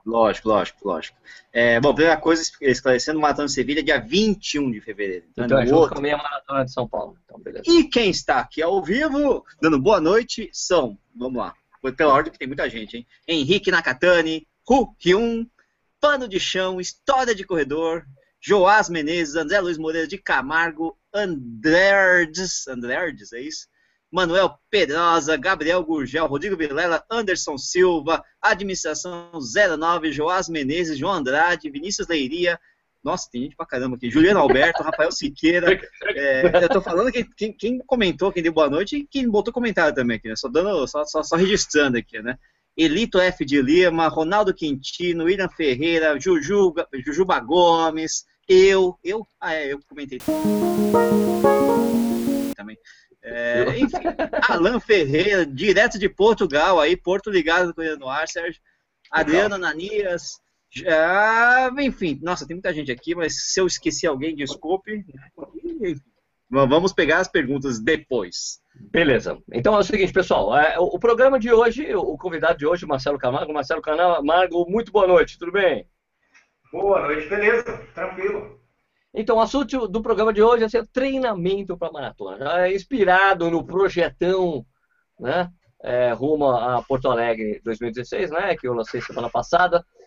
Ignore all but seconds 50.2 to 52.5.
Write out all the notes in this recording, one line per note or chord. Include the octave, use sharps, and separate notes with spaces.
D#4
G#3
F4
G#3
F4 A#4 D#5
G#3
F4
F4 G#4 C#5
C#4
A#4
A#3
A#3
F4
C#4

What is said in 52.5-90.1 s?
também. É, enfim, Alan Ferreira, direto de Portugal, aí, Porto ligado com o ar, Sérgio. Adriano Ananias, já, enfim, nossa, tem muita gente aqui, mas se eu esqueci alguém, desculpe. Vamos pegar as perguntas depois. Beleza. Então é o seguinte, pessoal. É, o, programa de hoje, o convidado de hoje, Marcelo Camargo. Marcelo Camargo, muito boa noite, tudo bem? Boa noite, beleza, tranquilo. Então, o assunto do programa de hoje é ser treinamento para maratona. Já é inspirado no projetão, né? É, rumo a Porto Alegre 2016, né? Que eu lancei semana passada.